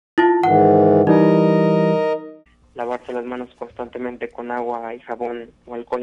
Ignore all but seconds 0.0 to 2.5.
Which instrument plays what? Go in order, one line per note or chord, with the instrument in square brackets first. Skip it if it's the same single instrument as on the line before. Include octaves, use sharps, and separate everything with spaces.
[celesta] E4 F4 A5
[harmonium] G#2 D#3 E3 [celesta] F#5
[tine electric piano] E3 G3 [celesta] D#4 [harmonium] A#4 D#5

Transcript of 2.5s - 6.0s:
lavarse las manos constantemente con agua y jabón o alcohol